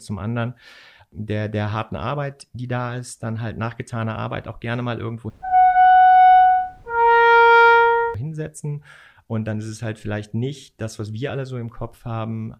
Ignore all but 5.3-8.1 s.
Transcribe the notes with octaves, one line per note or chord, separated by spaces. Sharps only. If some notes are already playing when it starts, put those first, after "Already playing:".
F#5
A#4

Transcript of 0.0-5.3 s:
zum anderen der, der harten Arbeit, die da ist, dann halt nachgetaner Arbeit auch gerne mal irgendwo